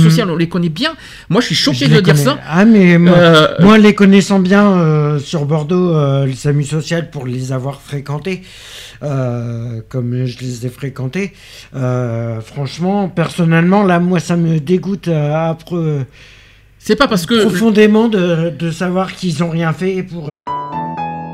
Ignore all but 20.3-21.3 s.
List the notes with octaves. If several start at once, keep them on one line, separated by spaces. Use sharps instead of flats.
D3 B5
E2 A5
E2 G#5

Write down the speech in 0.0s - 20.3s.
Mhm. social, on les connaît bien. Moi je suis choqué Je de dire connais. ça. Ah, mais moi, Euh, moi, les connaissant bien euh, sur Bordeaux, euh, le SAMU social, pour les avoir fréquentés, comme je les ai fréquentés, franchement, personnellement, là, moi, ça me dégoûte après. C'est pas parce que profondément de, de savoir qu'ils ont rien fait pour.